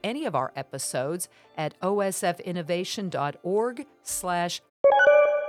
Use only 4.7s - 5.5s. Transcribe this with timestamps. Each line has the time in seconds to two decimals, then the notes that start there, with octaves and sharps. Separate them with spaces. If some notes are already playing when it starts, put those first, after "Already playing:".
4.84 C#5
4.92 G#5
4.99 F#6
5.07 D5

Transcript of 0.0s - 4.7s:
any of our episodes at osfinnovation.org slash